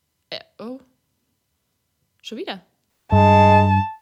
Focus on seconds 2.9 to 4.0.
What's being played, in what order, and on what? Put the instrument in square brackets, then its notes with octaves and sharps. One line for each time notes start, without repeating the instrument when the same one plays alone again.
[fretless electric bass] G2 [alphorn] G#3 [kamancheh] A5